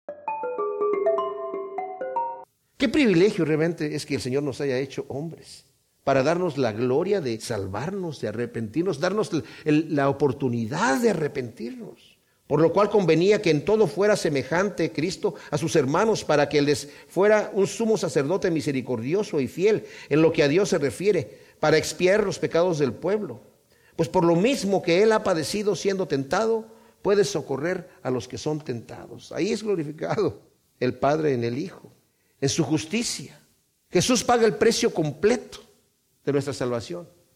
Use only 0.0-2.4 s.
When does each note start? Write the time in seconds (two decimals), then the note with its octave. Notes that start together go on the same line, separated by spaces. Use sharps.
0.09 D5
0.28 A5
0.43 B4
0.58 G#4
0.81 G#4
0.93 G4
1.06 E5
1.18 C6
1.54 G4
1.78 F#5
2.01 C5
2.16 A#5